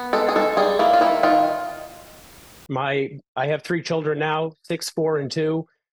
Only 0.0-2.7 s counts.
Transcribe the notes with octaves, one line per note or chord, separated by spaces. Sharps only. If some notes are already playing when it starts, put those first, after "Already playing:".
Already playing: B3
G#3 A4
G#4
G#3 A4
G3 G#4
A#3 E4
F4
D#3 E4
D#3 F4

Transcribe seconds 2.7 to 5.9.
My I have three children now, six, four, and two